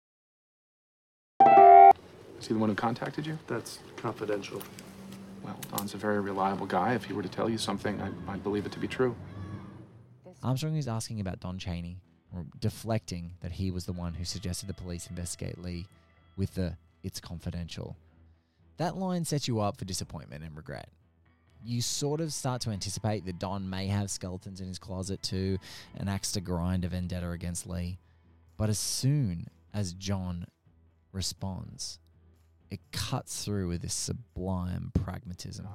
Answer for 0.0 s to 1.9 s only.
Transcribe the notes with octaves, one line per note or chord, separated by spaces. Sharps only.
G5
E5
F5
G4